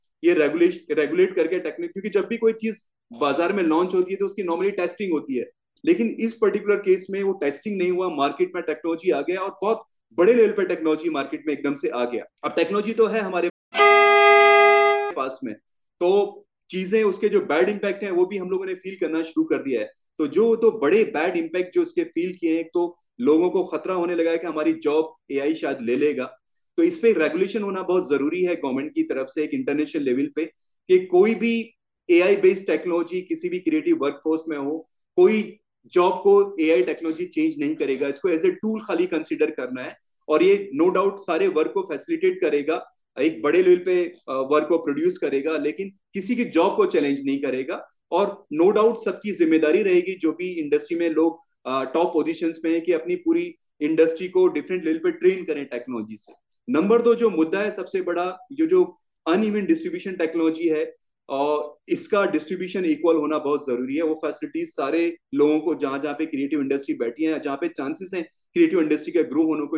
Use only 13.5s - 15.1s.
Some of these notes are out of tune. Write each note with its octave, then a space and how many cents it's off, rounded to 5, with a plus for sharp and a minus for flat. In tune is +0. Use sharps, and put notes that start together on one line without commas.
G#4 -25 E5 +40